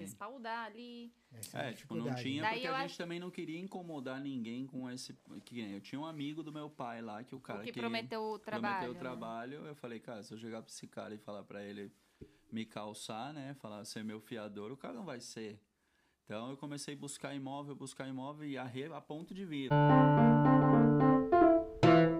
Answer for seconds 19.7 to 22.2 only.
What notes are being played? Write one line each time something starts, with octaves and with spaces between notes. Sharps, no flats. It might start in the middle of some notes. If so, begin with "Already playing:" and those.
Already playing: D3
C4
A#3
C4
C4
A#3
C4
F4
E4
E3 F4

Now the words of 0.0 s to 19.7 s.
respaldar ali. Essa é a É, tipo, não tinha, Daí porque a acho- gente também não queria incomodar ninguém com esse. Que eu tinha um amigo do meu pai lá, que o cara o que, prometeu o trabalho. prometeu o né? trabalho. Eu falei, cara, se eu chegar pra esse cara e falar pra ele me calçar, né? Falar ser meu fiador, o cara não vai ser. Então eu comecei a buscar imóvel, buscar imóvel e a, re- a ponto de vir,